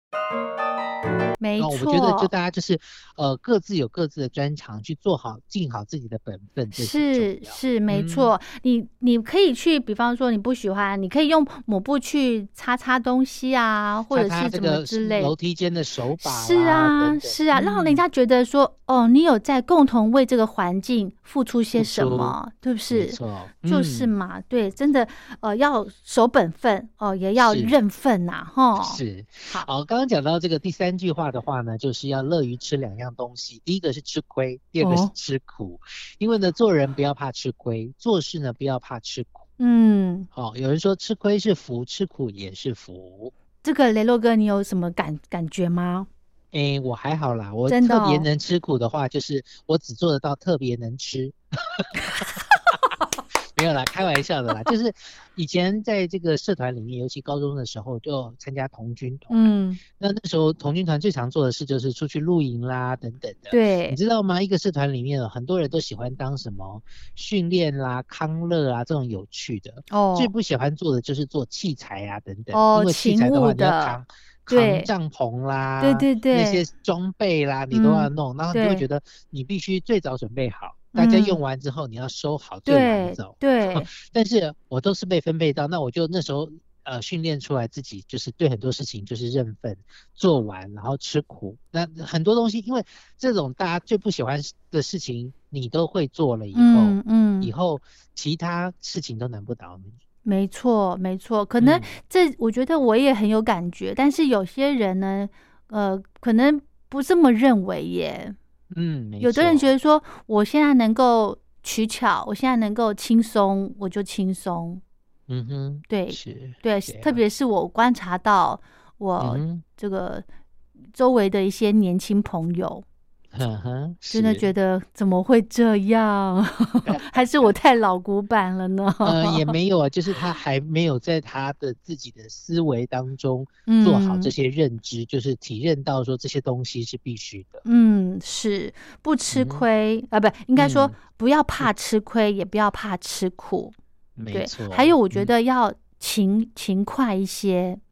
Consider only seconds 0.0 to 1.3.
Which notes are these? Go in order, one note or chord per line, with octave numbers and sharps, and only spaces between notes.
D#5 F#5 C6 E6 F6
A#3 C#5
D5 G5 A5 D#6 E6
A#5 B5
A2 F3 D4 F#4
A#3 A4 D5 E5 G5